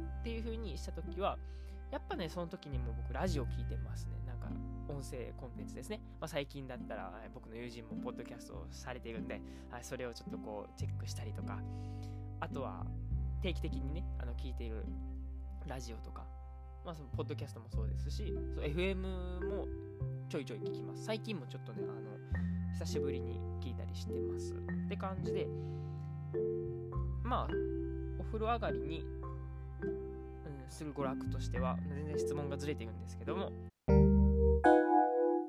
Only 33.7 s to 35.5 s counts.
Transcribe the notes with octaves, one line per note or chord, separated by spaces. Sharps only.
D2 G3 A#4
D#4 F4 B4 F#5 G#5